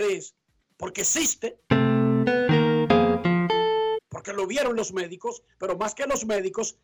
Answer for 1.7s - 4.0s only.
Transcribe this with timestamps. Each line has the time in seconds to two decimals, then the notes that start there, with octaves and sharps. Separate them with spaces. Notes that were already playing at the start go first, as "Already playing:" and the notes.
1.71 C3 A3
2.27 B3
2.49 D#3 A#3 A#4
2.90 F2 A#3 B3 G#4 C5 F5
3.25 F3
3.50 A4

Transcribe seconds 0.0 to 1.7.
es, porque existe,